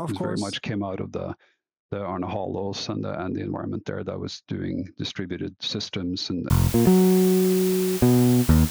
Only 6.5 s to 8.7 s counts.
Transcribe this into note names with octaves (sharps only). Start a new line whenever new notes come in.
F1
A#2
F#3
B2
D#2